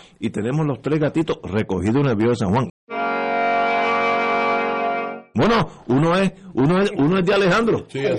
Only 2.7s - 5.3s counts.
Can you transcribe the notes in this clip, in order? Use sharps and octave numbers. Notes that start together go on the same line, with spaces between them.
C#3 F#3 G#3 A#3